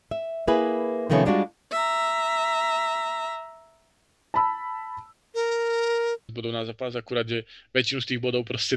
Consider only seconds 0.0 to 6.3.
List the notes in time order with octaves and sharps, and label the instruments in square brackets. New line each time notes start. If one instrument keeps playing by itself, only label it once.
[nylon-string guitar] E5
A#3 E4 G#4 B4
C3 D#3 F3 A3 B3 C#4
G3 G#3 D4 F4 F#4
[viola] E5 A#5
[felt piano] A5 B5 E6
[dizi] A#4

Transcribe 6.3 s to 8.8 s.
bodov na zápas, akurát, že väčšinu z tých bodov proste